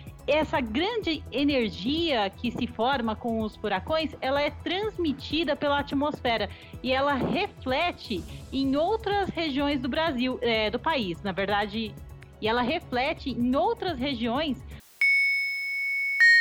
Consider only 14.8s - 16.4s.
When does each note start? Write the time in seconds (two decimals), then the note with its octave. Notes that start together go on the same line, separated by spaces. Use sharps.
15.01 C#7
16.20 A#6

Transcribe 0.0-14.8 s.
essa grande energia que se forma com os furacões, ela é transmitida pela atmosfera e ela reflete em outras regiões do Brasil, é, do país, na verdade, e ela reflete em outras regiões